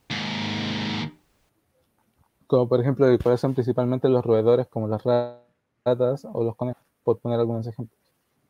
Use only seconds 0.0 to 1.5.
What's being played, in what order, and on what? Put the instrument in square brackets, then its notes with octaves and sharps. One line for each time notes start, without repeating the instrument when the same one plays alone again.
[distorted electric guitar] D#2 G#2